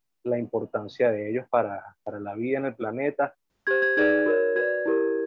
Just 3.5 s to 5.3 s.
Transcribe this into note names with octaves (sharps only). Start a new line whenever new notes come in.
G4 C5 G#6
G#6
D#4 G#4 B4 D5 G#6
F#4 A#4 C#5
F#4 B4 D5 G#6
E4 G4 A#4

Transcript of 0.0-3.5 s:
la importancia de ellos para, para la vida en el planeta,